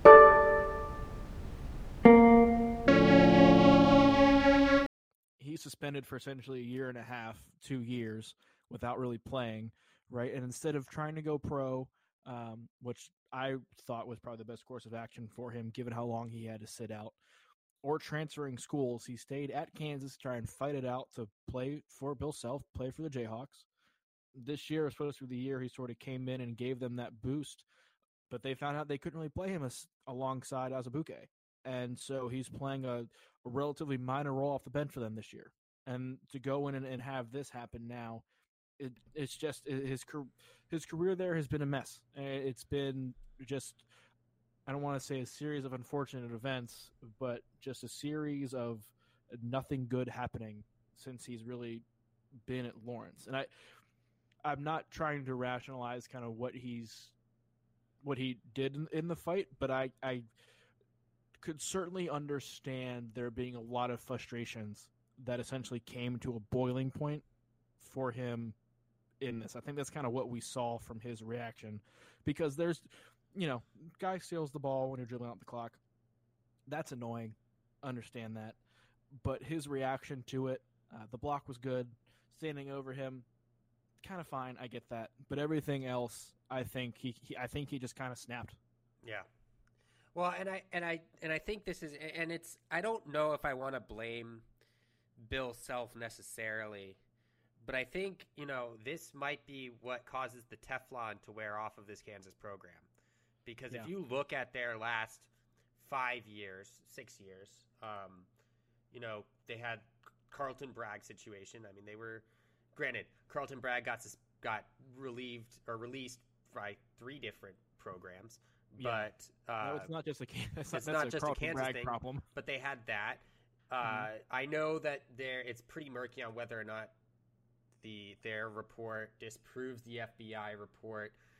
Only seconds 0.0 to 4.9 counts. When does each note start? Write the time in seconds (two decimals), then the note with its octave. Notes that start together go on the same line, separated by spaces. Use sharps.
0.05 A4 D5
2.05 A#3
2.88 A2 D3 F3 C#4